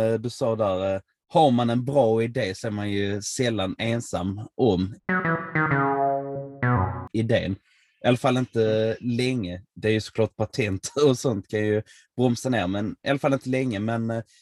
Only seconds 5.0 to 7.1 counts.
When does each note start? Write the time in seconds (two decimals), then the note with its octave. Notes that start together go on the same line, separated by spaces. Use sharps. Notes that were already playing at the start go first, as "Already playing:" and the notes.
5.09 F#3
5.25 E3
5.55 D#3
5.71 C#3
6.63 B2
6.76 F#2